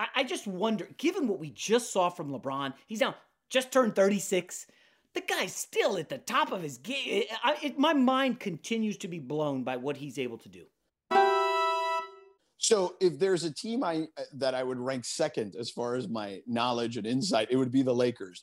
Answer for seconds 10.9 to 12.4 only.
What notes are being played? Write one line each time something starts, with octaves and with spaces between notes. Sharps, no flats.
F#4 G4 E5 B5 E6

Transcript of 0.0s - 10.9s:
I, I just wonder, given what we just saw from LeBron, he's now just turned 36. The guy's still at the top of his game. my mind continues to be blown by what he's able to do.